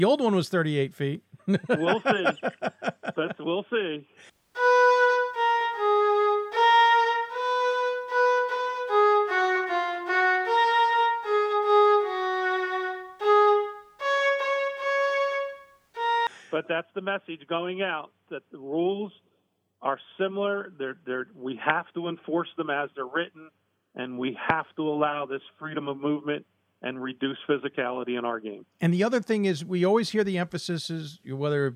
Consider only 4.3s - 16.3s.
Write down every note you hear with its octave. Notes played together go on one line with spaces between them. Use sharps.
B4
A#4
G#4
A#4
B4
B4
B4
G#4
F#4
F4
F#4
A#4
G#4
G#4
F#4
G#4
C#5
C#5
C#5
A#4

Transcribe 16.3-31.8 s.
But that's the message going out that the rules are similar. They're, they're, we have to enforce them as they're written, and we have to allow this freedom of movement and reduce physicality in our game. And the other thing is, we always hear the emphasis is whether it